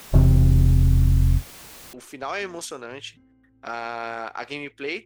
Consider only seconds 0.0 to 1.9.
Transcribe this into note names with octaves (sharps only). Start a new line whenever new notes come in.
E1 E2 C3